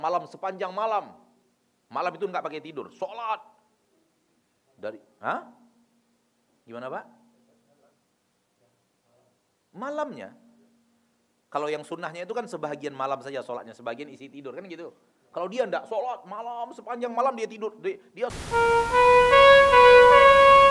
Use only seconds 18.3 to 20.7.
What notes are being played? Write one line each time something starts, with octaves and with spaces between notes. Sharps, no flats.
A#4
B4
C#5
B4
C#5